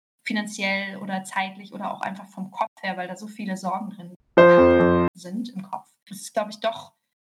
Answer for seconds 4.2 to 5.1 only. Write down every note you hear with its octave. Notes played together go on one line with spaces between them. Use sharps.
F3 C5
F2
F2